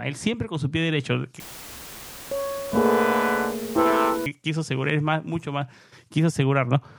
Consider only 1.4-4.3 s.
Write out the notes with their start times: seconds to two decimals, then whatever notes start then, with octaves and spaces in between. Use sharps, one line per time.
2.31 C#5
2.73 G#2 D3 A3 A#3 G#4 B4
3.76 C3 E4 A4 B4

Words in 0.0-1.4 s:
Él siempre con su pie derecho